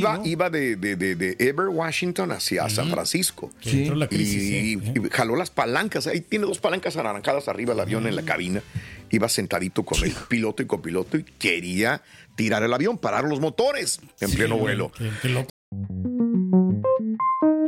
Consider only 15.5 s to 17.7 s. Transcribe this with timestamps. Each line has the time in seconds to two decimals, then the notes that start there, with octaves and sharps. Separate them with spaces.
15.72 G2
15.90 F#2
16.05 B3
16.20 A#3
16.34 F#3
16.53 F#3
16.69 G#2
16.84 C5
16.99 A3
17.20 C6
17.42 D#4